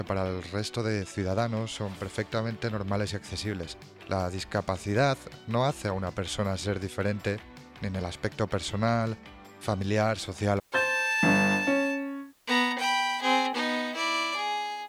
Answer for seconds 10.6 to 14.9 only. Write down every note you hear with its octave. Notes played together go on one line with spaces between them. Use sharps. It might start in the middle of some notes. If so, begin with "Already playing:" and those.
C5 A5 G6 A6
G1 G2
C#4
B3 A#5
G5 B5
C4 G#4
B3 D#4
E4 D5
G#4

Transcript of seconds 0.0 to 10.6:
para el resto de ciudadanos son perfectamente normales y accesibles. La discapacidad no hace a una persona ser diferente en el aspecto personal, familiar, social